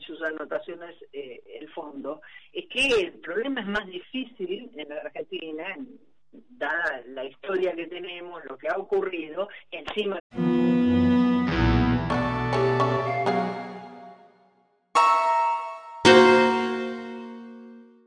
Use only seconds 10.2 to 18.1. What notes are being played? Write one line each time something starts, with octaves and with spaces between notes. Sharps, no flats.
D#3 F3 B3
F#2 E3
B1 E2 A#2 E3
B2 A3 D4 F#4 A4 D5
E3 A3 C#4 G4
C#4 E5
F5
F#3 G#3 B3 G#4 F5
E5 A#5 C#6
A#3 F#4 C5